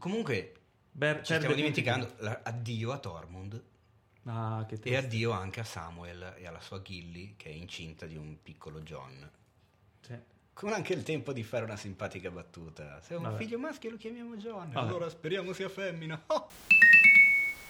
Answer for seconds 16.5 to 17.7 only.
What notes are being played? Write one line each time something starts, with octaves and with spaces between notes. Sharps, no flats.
E7
A#6
E7
C#7
C#7